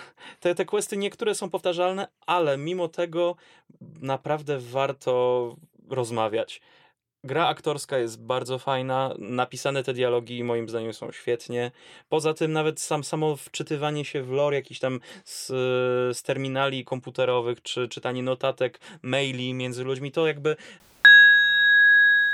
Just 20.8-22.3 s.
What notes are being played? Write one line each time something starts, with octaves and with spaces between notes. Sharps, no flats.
G#6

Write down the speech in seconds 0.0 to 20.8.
Te, te questy niektóre są powtarzalne, ale mimo tego naprawdę warto rozmawiać. Gra aktorska jest bardzo fajna, napisane te dialogi moim zdaniem są świetnie. Poza tym nawet sam, samo wczytywanie się w lore jakiś tam z, z terminali komputerowych, czy czytanie notatek, maili między ludźmi, to jakby